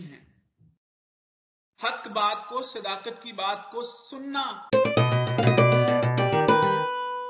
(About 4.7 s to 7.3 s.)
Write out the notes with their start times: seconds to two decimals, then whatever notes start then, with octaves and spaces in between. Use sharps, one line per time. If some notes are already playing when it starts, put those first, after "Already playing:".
4.73 C5
4.85 D5
4.97 B2 D#5
5.12 B2
5.27 B2
5.38 F5
5.43 B2 D#5
5.57 B2 D5
5.72 B3
5.88 B2
6.03 B2
6.17 G3 D5
6.32 D#3
6.48 D#3 B4
6.62 G3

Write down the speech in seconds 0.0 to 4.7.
है। हक बात को, सदाकत की बात को सुनना